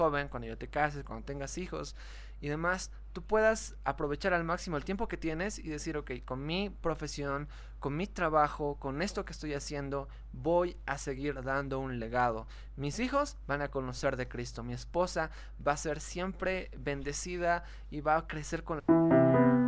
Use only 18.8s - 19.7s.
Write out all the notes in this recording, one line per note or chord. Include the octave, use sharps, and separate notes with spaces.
E3
C3
B3